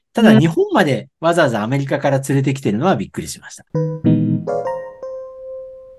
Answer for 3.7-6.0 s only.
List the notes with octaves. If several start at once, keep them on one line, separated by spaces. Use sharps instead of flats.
D#3 B4
A#2 D#3 E3 G#3 B3 D#4
G#4 B4 C#5 D5 F5
C5 A#5
C5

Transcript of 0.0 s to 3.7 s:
ただ日本までわざわざアメリカから連れてきてるのはびっくりしました。